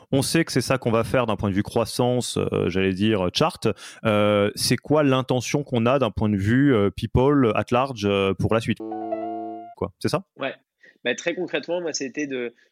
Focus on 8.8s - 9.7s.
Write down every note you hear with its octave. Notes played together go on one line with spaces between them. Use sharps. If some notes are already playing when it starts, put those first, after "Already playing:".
Already playing: A2
F#5
F5
E5
F5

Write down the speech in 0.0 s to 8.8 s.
on sait que c'est ça qu'on va faire d'un point de vue croissance, euh, j'allais dire chart. c'est quoi l'intention qu'on a d'un point de vue people at large pour la suite,